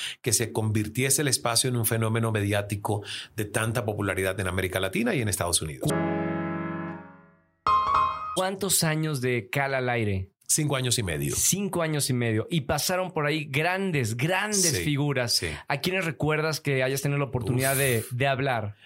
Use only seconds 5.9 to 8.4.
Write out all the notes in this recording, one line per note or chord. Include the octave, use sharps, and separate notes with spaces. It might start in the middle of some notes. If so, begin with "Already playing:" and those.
Already playing: F#2 E3 G#3
C6 D#6
C#6
C6 D#6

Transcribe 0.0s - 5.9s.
que se convirtiese el espacio en un fenómeno mediático de tanta popularidad en América Latina y en Estados Unidos.